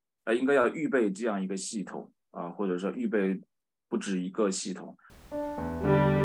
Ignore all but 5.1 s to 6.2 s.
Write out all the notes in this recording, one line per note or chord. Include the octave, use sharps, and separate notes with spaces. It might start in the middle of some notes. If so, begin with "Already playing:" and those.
D4
E2
D3 G3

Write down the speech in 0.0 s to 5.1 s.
呃，应该要预备这样一个系统啊、或者说预备不止一个系统。